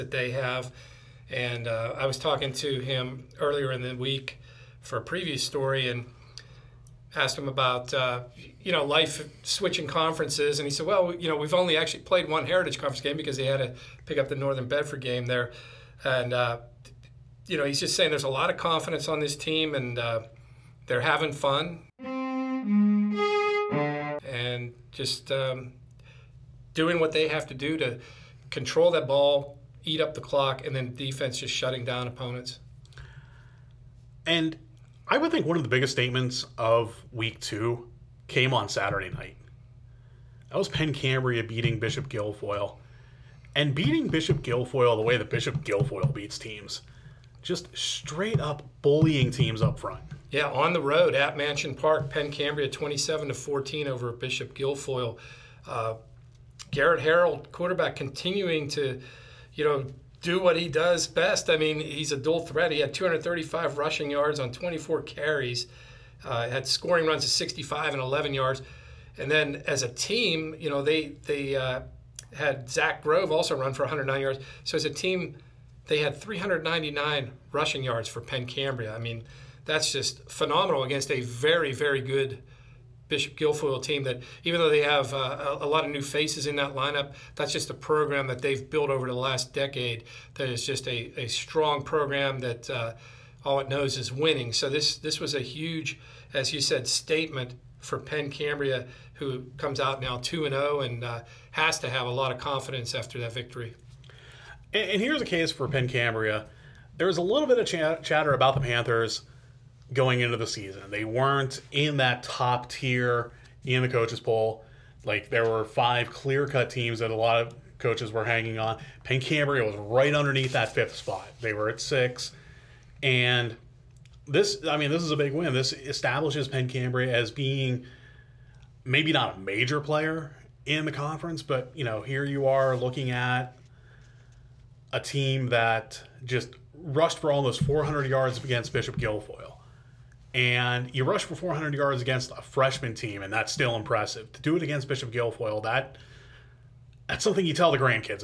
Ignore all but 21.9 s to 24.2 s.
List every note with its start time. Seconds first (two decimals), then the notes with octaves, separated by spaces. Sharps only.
22.02 C4
22.64 G#3
23.15 G#4
23.71 D3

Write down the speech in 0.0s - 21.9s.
that they have. And uh, I was talking to him earlier in the week for a previous story and asked him about, uh, you know, life switching conferences. And he said, well, you know, we've only actually played one Heritage Conference game because they had to pick up the Northern Bedford game there. And, you know, he's just saying there's a lot of confidence on this team, and uh, they're having fun